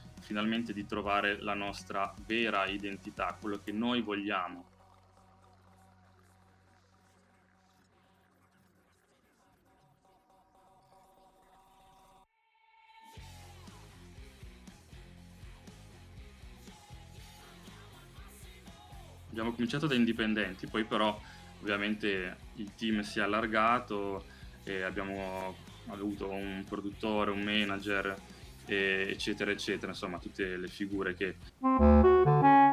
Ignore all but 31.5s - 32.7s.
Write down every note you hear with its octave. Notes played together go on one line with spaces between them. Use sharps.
C4
D2
F#4
D3
C#4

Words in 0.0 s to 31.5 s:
finalmente di trovare la nostra vera identità, quello che noi vogliamo. Abbiamo cominciato da indipendenti, poi però ovviamente il team si è allargato e abbiamo avuto un produttore, un manager, eccetera, eccetera, insomma tutte le figure che